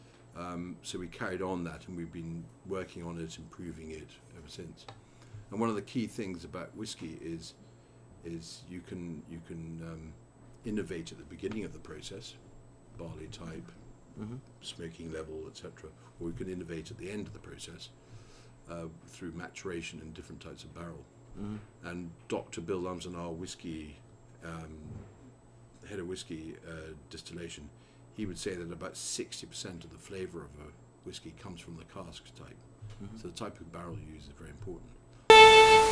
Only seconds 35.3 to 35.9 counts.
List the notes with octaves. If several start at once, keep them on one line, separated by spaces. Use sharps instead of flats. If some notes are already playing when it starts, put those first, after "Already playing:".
Already playing: A4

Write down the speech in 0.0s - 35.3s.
Um, so we carried on that, and we've been working on it, improving it ever since. And one of the key things about whiskey is is you can you can um, innovate at the beginning of the process, barley type, Mm-hmm. smoking level, etc. Or you can innovate at the end of the process uh, through maturation in different types of barrel. Mm-hmm. And Dr. Bill Lumsden, our whiskey um, head of whiskey uh, distillation, he would say that about 60% of the flavour of a whiskey comes from the cask type. So the type of barrel you use is very important.